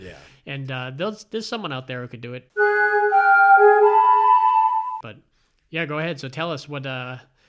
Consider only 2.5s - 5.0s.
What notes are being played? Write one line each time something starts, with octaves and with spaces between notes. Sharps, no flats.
G#4 F#6
G5 F6
G#4
A5 B5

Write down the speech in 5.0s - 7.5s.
But yeah, go ahead. So tell us what uh,